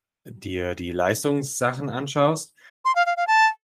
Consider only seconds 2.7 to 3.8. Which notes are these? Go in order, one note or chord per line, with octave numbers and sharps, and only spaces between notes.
C6
F5
F5
F5
A5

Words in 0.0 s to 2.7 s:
dir die Leistungssachen anschaust,